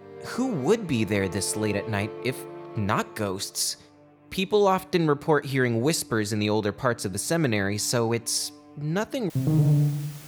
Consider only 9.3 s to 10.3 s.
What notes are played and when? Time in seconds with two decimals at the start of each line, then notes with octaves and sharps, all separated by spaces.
9.35 C3
9.47 D#3
9.59 D3